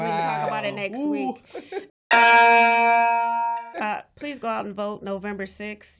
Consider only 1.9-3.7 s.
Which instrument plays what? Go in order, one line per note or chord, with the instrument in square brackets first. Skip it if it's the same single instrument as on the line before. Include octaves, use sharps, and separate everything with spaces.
[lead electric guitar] F5 A#5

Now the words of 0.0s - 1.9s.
We can talk about it next Ooh. week.